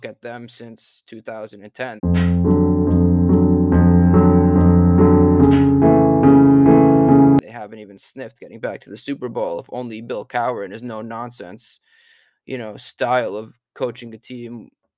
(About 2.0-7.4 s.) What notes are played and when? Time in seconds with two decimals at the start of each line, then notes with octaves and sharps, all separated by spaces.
2.03 F2
2.45 D3 F#3
2.87 F2
3.29 D3 F#3
3.72 F2
4.13 D3 F#3
4.55 F2
4.98 D3 F#3
5.40 C#3
5.82 E3 A3
6.23 C#3
6.66 E3 A3
7.08 C#3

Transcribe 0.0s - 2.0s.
at them since 2010.